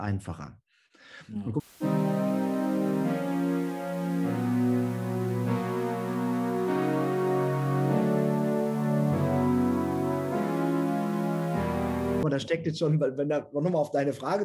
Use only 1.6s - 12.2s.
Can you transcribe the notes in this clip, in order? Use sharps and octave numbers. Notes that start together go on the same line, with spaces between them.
C3 D#3 G3 C4 D#4
F3 A#3 C#4
A#2 F#3 B3
B2 F#3 A#3
C#3 F#3 A#3 D#4 F#4
D3 F#3 A3 D4
F#2 C#3 F#3 B3 E4
E3 G#3 C#4 F4
E2 B2 G3 A#3